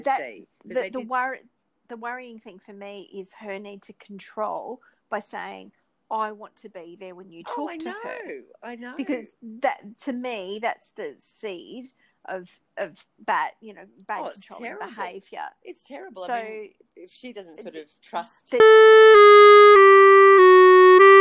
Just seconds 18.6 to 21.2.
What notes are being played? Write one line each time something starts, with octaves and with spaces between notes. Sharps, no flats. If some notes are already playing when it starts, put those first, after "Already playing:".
Already playing: A4
G#4
G4
F#4
G4